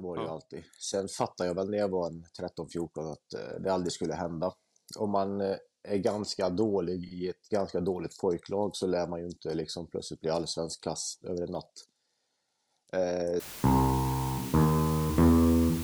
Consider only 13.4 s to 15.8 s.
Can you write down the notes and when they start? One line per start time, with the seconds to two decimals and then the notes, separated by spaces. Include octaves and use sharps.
13.64 C2
14.54 D#2
15.18 E2